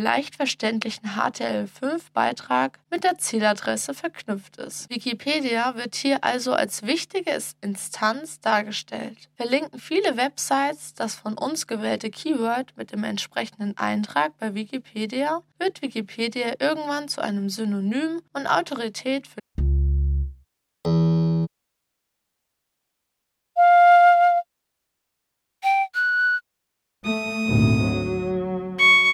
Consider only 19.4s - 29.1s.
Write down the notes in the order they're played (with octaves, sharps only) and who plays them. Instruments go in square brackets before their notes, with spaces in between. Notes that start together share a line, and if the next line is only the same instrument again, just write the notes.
[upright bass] C#2
[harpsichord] E2
[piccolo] F5
[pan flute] G5
F#6
[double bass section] A3 [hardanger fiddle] D#6
[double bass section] G#1 D2 A#2
F#3
[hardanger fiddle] C#6